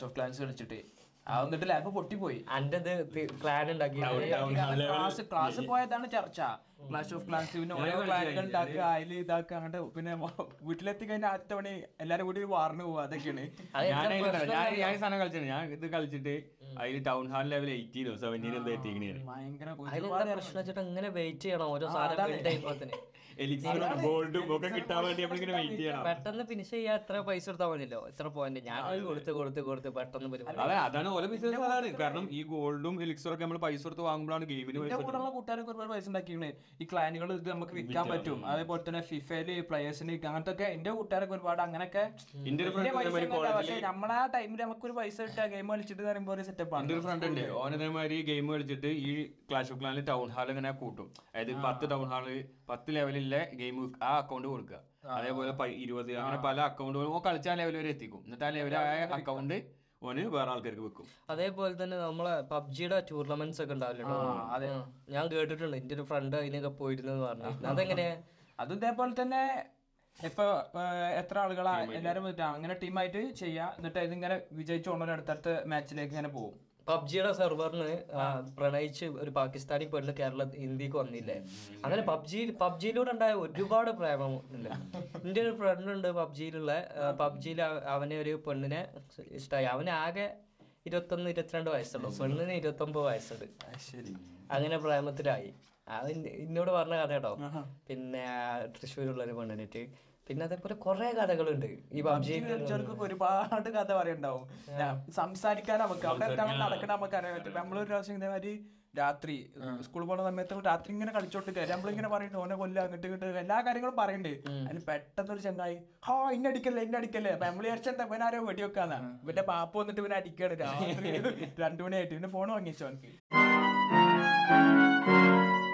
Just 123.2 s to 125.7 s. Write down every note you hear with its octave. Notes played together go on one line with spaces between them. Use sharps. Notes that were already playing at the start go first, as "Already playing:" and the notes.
D#3 G3 B3 D4 C6
B5
D3 F3 A3 A#5
G#5
E3 G#3 C#4 G5
F#5
D3 F#3 A#3 C#4 C6
B5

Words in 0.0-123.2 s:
ഓഫ് ക്ലാൻസ് കളിച്ചിട്ട്. എന്നിട്ട് ലാപ്പ് പൊട്ടിപ്പോയി. അന്റെ ക്ലാൻ ഉണ്ടാക്കി ക്ലാസ് ക്ലാസ് പോയതാണ് ചർച്ച. ക്ലാഷ് ഓഫ് ക്ലാൻസ് പിന്നെ ഓരോ പ്ലാനുകൾ ഉണ്ടാക്കുക അതിൽ ഇതാക്കുക അങ്ങോട്ട് പിന്നെ വീട്ടിലെത്തി കഴിഞ്ഞാൽ ആദ്യത്തെ പണി എല്ലാരും കൂടി വാറിന് പോവുക അതൊക്കെയാണ്. ഞാൻ ഞാൻ സാധനം കളിച്ചത് ഞാൻ ഇത് കളിച്ചിട്ട് അതിൽ ടൗൺ ഹാൾ ലെവൽ എയ്റ്റീനോ സെവന്റീനോ ഭയങ്കര പ്രശ്നം വെച്ചിട്ട് ഇങ്ങനെ വെയിറ്റ് ചെയ്യണം ഓരോ സാധനം എലിക്സറും ഗോൾഡും ഒക്കെ കിട്ടാൻ വേണ്ടി നമ്മളിങ്ങനെ വെയിറ്റ് ചെയ്യണം. പെട്ടെന്ന് ഫിനിഷ് ചെയ്യാൻ എത്ര പൈസ കൊടുത്താൽ മതിയല്ലോ? എത്ര പോയിന്റ് ഞാൻ കൊടുത്ത് കൊടുത്ത് കൊടുത്ത് പെട്ടെന്ന് അതെ അതാണ് ഓരോ ബിസിനസ് അതാണ് കാരണം ഈ ഗോൾഡും എലിക്സറും ഒക്കെ നമ്മൾ പൈസ കൊടുത്ത് വാങ്ങുമ്പോഴാണ് ഗെയിമിന് കൂടെയുള്ള കൂട്ടുകാരൊക്കെ ഒരുപാട് പൈസ ഉണ്ടാക്കിയാണ് ഈ ക്ലാനുകൾ ഇത് നമുക്ക് വിൽക്കാൻ പറ്റും. അതേപോലെ തന്നെ ഫിഫയിൽ പ്ലേയേഴ്സിന് അങ്ങനത്തെ ഒക്കെ എന്റെ കൂട്ടുകാരൊക്കെ ഒരുപാട് അങ്ങനെയൊക്കെ പക്ഷെ നമ്മളെ ആ ടൈമിൽ നമുക്ക് ഒരു പൈസ കിട്ടുക ഗെയിം കളിച്ചിട്ട് പറയുമ്പോൾ ഒരു സെറ്റപ്പ് ആണ്. ഒരു ഫ്രണ്ട് ഉണ്ട്. ഓൻ ഗെയിം കളിച്ചിട്ട് ഈ ക്ലാഷ് ഓഫ് ക്ലാനിൽ ടൗൺ ഹാൾ ഇങ്ങനെ കൂട്ടും. അതായത് പത്ത് ടൗൺ ഹാൾ പത്ത് ലെവലിലെ ഗെയിം ആ അക്കൗണ്ട് കൊടുക്കുക. അതേപോലെ ഇരുപത് അങ്ങനെ പല അക്കൗണ്ടുകളും കളിച്ച ലെവൽ വരെ എത്തിക്കും. എന്നിട്ട് ആ ലെവൽ അക്കൗണ്ട് ഓന് വേറെ ആൾക്കാർക്ക് വെക്കും. അതേപോലെ തന്നെ നമ്മളെ പബ്ജിയുടെ ടൂർണമെന്റ്സ് ഒക്കെ ഉണ്ടാവില്ലോ? ഞാൻ കേട്ടിട്ടുണ്ട്. എന്റെ ഒരു ഫ്രണ്ട് അതിനൊക്കെ പോയിരുന്നു പറഞ്ഞു. അതെങ്ങനെയാ അതും ഇതേപോലെ തന്നെ ഇപ്പൊ എത്ര ആളുകളാ എല്ലാരും വന്നിട്ട്? അങ്ങനെ ടീമായിട്ട് ചെയ്യാ. എന്നിട്ട് ഇതിങ്ങനെ വിജയിച്ചോണ്ടോ അടുത്തടുത്ത മാച്ചിലേക്ക് ഇങ്ങനെ പോകും. പബ്ജിയുടെ സെർവറിന് പ്രണയിച്ച് ഒരു പാകിസ്ഥാനി പെണ്ണ് കേരള ഇന്ത്യയ്ക്ക് വന്നില്ലേ? അങ്ങനെ പബ്ജി പബ്ജിയിലൂടെ ഉണ്ടായ ഒരുപാട് പ്രേമം ഉണ്ട്. എന്റെ ഒരു ഫ്രണ്ട് ഉണ്ട് പബ്ജിയിലുള്ള പബ്ജിയിൽ അവനെ ഒരു പെണ്ണിനെ ഇഷ്ടമായി അവന് ആകെ ഇരുപത്തൊന്ന് ഇരുപത്തിരണ്ട് വയസ്സുള്ളൂ. പെണ്ണിന് ഇരുപത്തൊമ്പത് വയസ്സുണ്ട്. അങ്ങനെ പ്രേമത്തിലായി. അത് ഇന്നോട് എന്നോട് പറഞ്ഞ കഥ കേട്ടോ. പിന്നെ തൃശ്ശൂരുള്ള ഒരു പെണ്ണിനിട്ട് പിന്നെ അതേപോലെ കുറെ കഥകളുണ്ട്. ഈ പബ്ജി കളിച്ചവർക്കൊക്കെ ഒരുപാട് കഥ പറയണ്ടാവും സംസാരിക്കാൻ നമുക്ക് അവിടെ നടക്കണ നമുക്ക് അറിയാൻ പറ്റും. നമ്മളൊരു പ്രാവശ്യം ഇതേമാതിരി രാത്രി. സ്കൂളിൽ പോകുന്ന സമയത്ത് രാത്രി ഇങ്ങനെ കളിച്ചോട്ട് നമ്മളിങ്ങനെ പറയുന്നുണ്ട് ഓനെ കൊല്ല അങ്ങോട്ട് ഇങ്ങോട്ട് എല്ലാ കാര്യങ്ങളും പറയണ്ടേ. അതിന് പെട്ടെന്ന് ഒരു ചെന്നായി ഹാ ഇന്ന അടിക്കല്ലേ ഇന്ന അടിക്കല്ലേ. അപ്പൊ നമ്മൾ വിചാരിച്ചാ ഇവൻ ആരോ വെടിവെക്കാന്നാ. ഇവന്റെ പാപ്പ വന്നിട്ട് ഇവനെ അടിക്കാണ്. രാത്രി രണ്ടു മണിയായിട്ട് പിന്നെ ഫോൺ വാങ്ങിച്ചു അവനക്ക്